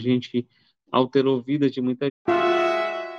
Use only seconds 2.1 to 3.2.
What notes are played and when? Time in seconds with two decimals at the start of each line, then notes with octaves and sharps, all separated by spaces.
2.28 G#3 F4 F#4 E5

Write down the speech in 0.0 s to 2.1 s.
gente alterou vida de muita